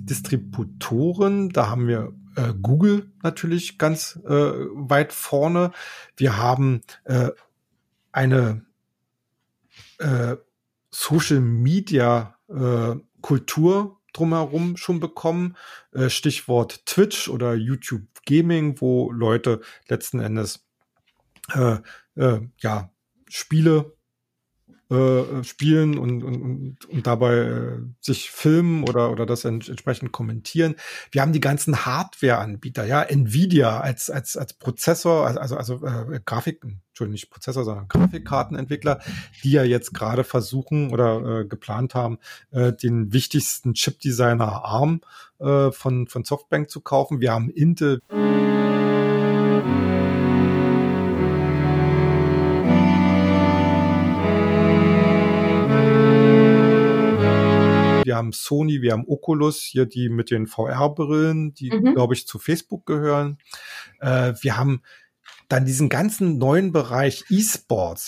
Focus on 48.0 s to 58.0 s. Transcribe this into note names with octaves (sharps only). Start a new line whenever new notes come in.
C#3 G#3 D4
F#2 C#3 F#3 B3
E2 D3 F#3
F#2 E3 B3 D4
F#2 E3 G#3
C#3 E3 A3
G#2 E3 G#3 C#4